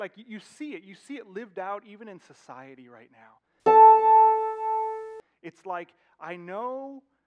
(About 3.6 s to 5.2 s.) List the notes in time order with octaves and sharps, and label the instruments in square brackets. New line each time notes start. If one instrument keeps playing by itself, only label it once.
[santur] A4 A5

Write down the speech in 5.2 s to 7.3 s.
It's like, I know